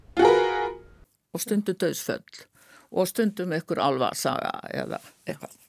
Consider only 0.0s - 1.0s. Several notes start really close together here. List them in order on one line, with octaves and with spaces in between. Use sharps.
F4 F#4 G#4 A#4 B4